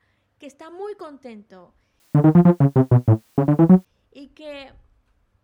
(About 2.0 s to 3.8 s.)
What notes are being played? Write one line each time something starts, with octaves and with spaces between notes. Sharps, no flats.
D3
D#3
F3
F3
C#3
C3
B2
A2
C#3
D3
E3
F#3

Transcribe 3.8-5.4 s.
y que